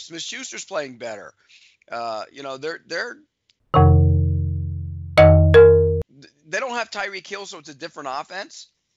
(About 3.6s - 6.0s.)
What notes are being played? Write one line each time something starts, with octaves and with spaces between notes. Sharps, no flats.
F2 C3 D#3
F2 D#3 D#5
A#4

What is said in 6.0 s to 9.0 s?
they don't have Tyreek Hill, so it's a different offense,